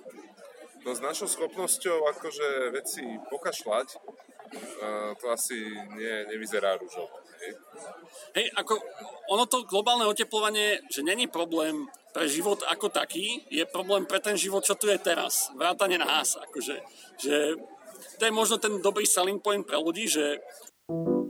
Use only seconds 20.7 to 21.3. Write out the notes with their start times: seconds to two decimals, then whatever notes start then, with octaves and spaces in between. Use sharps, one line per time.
20.89 E3
21.05 G3 B3 D4 F4